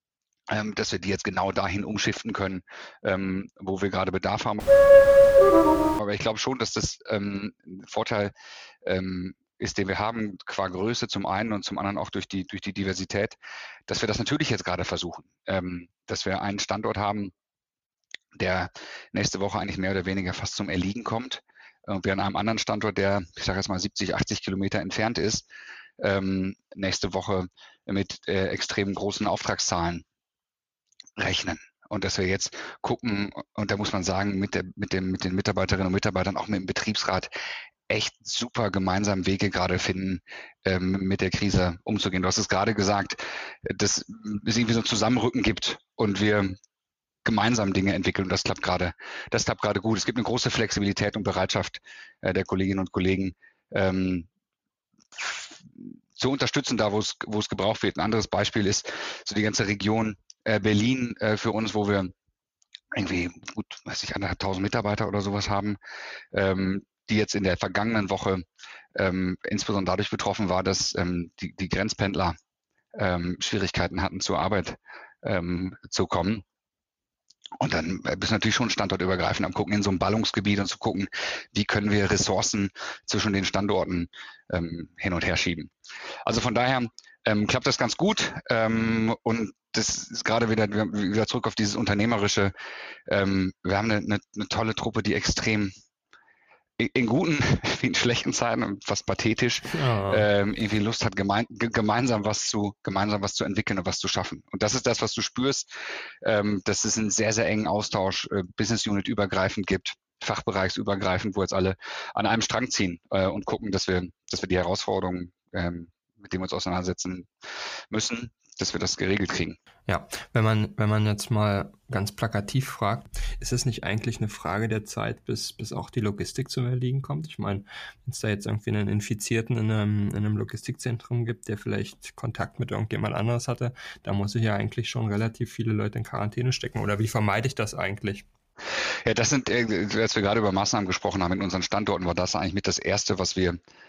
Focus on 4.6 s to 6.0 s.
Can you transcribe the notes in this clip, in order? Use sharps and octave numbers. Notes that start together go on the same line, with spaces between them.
C#5
C#5
G4
E4
D#4
D#4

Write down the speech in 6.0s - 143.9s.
Aber ich glaube schon, dass das ähm, ein Vorteil ähm, ist, den wir haben, qua Größe zum einen und zum anderen auch durch die, durch die Diversität, dass wir das natürlich jetzt gerade versuchen, ähm, dass wir einen Standort haben, der nächste Woche eigentlich mehr oder weniger fast zum Erliegen kommt, wir an einem anderen Standort, der, ich sage jetzt mal 70, 80 Kilometer entfernt ist, ähm, nächste Woche mit äh, extrem großen Auftragszahlen rechnen. und dass wir jetzt gucken, und da muss man sagen, mit, der, mit, dem, mit den Mitarbeiterinnen und Mitarbeitern, auch mit dem Betriebsrat, echt super gemeinsam Wege gerade finden, ähm, mit der Krise umzugehen. Du hast es gerade gesagt, dass es irgendwie so ein Zusammenrücken gibt und wir gemeinsam Dinge entwickeln. Das klappt gerade, das klappt gerade gut. Es gibt eine große Flexibilität und Bereitschaft äh, der Kolleginnen und Kollegen, ähm, zu unterstützen, da wo es, wo es gebraucht wird. Ein anderes Beispiel ist so die ganze Region äh, Berlin äh, für uns, wo wir irgendwie gut, weiß ich, anderthalb tausend Mitarbeiter oder sowas haben, ähm, die jetzt in der vergangenen Woche ähm, insbesondere dadurch betroffen war, dass ähm, die, die Grenzpendler ähm, Schwierigkeiten hatten, zur Arbeit ähm, zu kommen. Und dann bist du natürlich schon standortübergreifend am gucken in so einem Ballungsgebiet und zu gucken, wie können wir Ressourcen zwischen den Standorten ähm, hin und her schieben. Also von daher ähm, klappt das ganz gut ähm, und das ist gerade wieder, wieder zurück auf dieses Unternehmerische. Ähm, wir haben eine, eine, eine tolle Truppe, die extrem in guten wie in schlechten Zeiten fast pathetisch ja. ähm, irgendwie Lust hat gemein, gemeinsam was zu gemeinsam was zu entwickeln und was zu schaffen und das ist das was du spürst ähm, dass es einen sehr sehr engen Austausch äh, Business Unit übergreifend gibt Fachbereichsübergreifend wo jetzt alle an einem Strang ziehen äh, und gucken dass wir dass wir die Herausforderungen ähm, mit denen wir uns auseinandersetzen müssen dass wir das geregelt kriegen. Ja, wenn man, wenn man jetzt mal ganz plakativ fragt, ist es nicht eigentlich eine Frage der Zeit, bis, bis auch die Logistik zum Erliegen kommt? Ich meine, wenn es da jetzt irgendwie einen Infizierten in einem, in einem Logistikzentrum gibt, der vielleicht Kontakt mit irgendjemand anderes hatte, da muss ich ja eigentlich schon relativ viele Leute in Quarantäne stecken. Oder wie vermeide ich das eigentlich? Ja, das sind, äh, als wir gerade über Maßnahmen gesprochen haben in unseren Standorten, war das eigentlich mit das Erste, was wir,